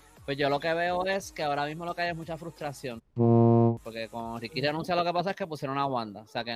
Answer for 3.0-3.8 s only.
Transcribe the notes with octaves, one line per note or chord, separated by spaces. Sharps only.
A#2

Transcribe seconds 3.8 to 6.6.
porque con Ricky renuncia lo que pasa es que pusieron a Wanda, o sea que